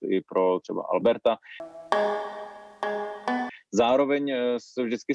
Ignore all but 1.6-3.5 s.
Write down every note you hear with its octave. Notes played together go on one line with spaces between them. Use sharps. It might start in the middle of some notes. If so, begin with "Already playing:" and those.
Already playing: E3
G#3
G#3
B3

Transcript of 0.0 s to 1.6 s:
i pro třeba Alberta.